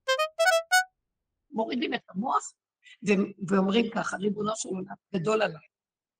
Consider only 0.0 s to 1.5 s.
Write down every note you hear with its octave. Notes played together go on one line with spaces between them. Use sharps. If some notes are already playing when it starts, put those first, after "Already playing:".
C5
D#5
E5
F#5
E5
F#5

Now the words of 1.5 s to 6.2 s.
מורידים את המוח ו- ואומרים ככה, ריבונו של עולם, גדול עליי,